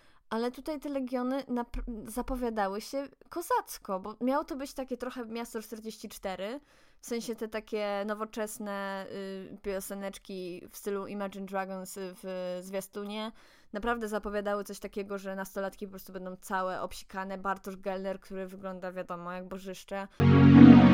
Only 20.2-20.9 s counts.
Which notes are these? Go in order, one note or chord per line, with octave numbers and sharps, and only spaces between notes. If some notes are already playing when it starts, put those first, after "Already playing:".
Already playing: F#2 C#3 F#3 A#3 C#4
B3 D#4